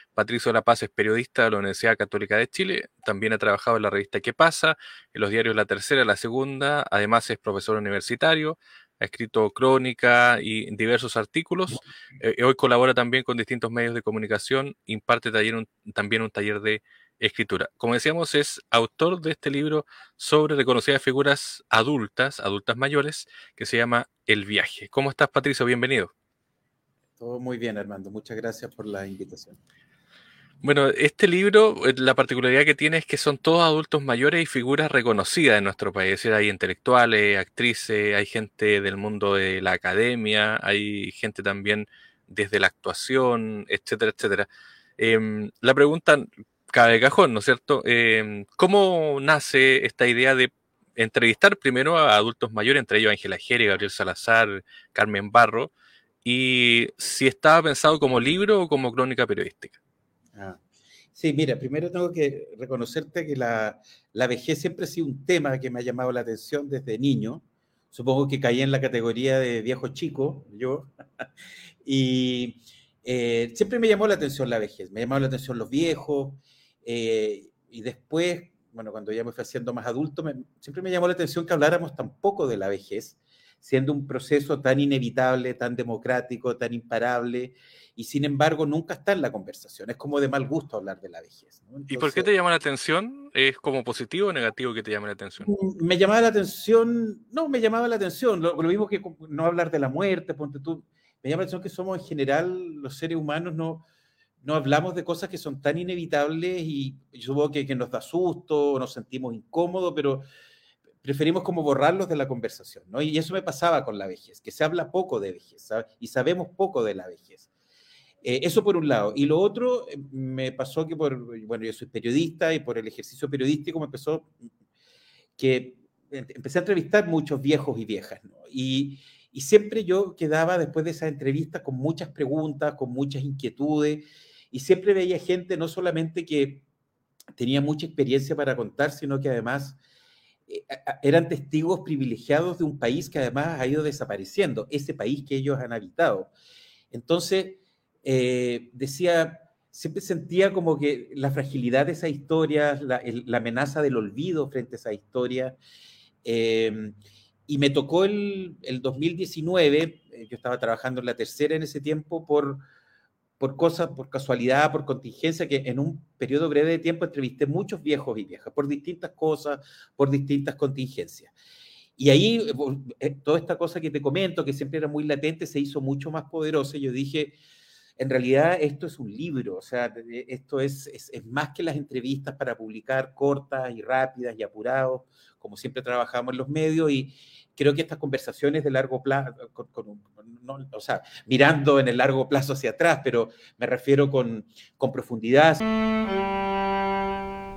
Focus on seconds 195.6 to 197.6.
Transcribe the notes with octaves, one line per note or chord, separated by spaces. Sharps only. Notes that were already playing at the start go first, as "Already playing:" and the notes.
Already playing: A3
G3